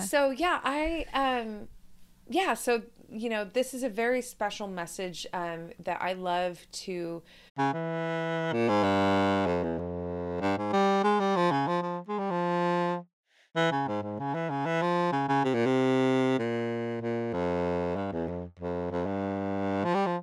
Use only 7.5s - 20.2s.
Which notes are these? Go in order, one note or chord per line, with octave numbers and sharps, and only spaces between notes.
C#3
E3
A#2
G#2
G2
F2
E2
F2
G2
G#2
G3
G#3
G3
F3
C#3
F3
F3
G#3
G3
F3
E3
C#3
G#2
G#2
C#3
E3
C#3
E3
F3
C#3
C#3
C3
A#2
C3
A#2
A#2
F2
G2
E2
F2
F2
F2
G2
F3
G3
F3